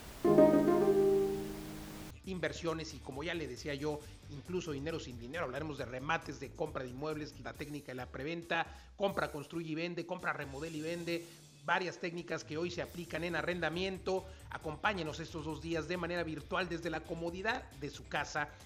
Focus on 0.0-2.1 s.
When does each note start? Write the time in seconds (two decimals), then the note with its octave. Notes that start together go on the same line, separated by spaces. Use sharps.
0.24 D#3 G#3 F4
0.38 D#4
0.53 D#4
0.68 F4
0.81 G4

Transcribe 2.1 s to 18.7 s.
inversiones y como ya le decía yo, incluso dinero sin dinero. Hablaremos de remates, de compra de inmuebles, la técnica de la preventa, compra, construye y vende, compra, remodela y vende, varias técnicas que hoy se aplican en arrendamiento. Acompáñenos estos dos días de manera virtual desde la comodidad de su casa